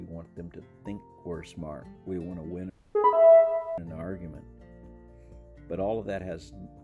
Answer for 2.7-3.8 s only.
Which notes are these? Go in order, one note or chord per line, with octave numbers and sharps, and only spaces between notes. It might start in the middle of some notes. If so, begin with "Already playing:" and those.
G#4
B5
E5